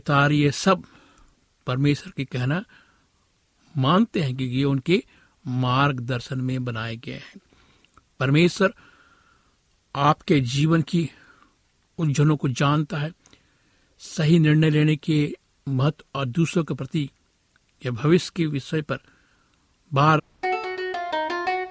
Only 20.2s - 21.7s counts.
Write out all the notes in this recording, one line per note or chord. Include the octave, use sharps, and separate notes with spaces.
F#4
A4
F#4
F#4
F4
D#4
F4
F#4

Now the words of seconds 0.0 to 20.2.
तार ये सब परमेश्वर के कहना मानते हैं कि ये उनके मार्गदर्शन में बनाए गए हैं। परमेश्वर आपके जीवन की उलझनों को जानता है, सही निर्णय लेने के महत्व और दूसरों के प्रति या भविष्य के विषय पर बार